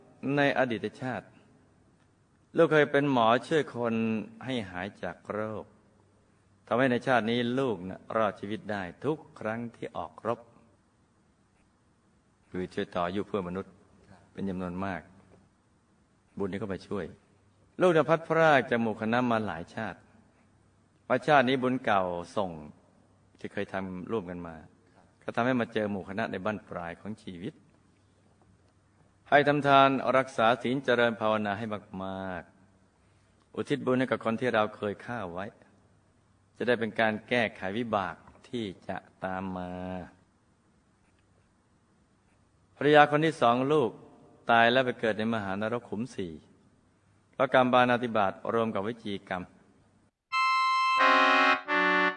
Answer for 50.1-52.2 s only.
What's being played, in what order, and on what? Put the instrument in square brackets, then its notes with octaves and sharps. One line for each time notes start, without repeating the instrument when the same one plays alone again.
[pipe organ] C6 E6
C4 C#4 F#4 C5 D#5 E5
F#3 D4